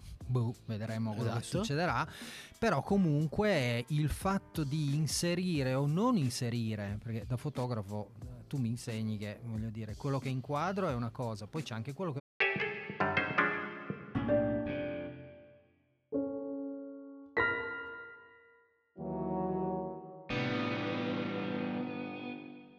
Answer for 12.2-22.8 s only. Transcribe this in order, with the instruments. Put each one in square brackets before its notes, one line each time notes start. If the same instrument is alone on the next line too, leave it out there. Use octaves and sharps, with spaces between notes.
[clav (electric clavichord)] G4 A4 C#5 E5 G#5
G#4 A4
F#2 D3 G3
C#4 D#4 C5
F3 G#3 C#4 D4
[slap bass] B1 A2 A#3 [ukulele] C#4
[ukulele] D4 G4 D5
[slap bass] F2 C3
[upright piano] C#4 A4
[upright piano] A#4 B5 [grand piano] F6 A#6 B6
[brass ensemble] D#2 E3 F#3
[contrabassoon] G1 [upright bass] A2 C3 [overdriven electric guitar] E3 G3 [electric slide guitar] B3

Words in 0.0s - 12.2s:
boh, vedremo cosa Esatto. succederà, però comunque il fatto di inserire o non inserire, perché da fotografo eh, tu mi insegni che voglio dire quello che inquadro è una cosa, poi c'è anche quello che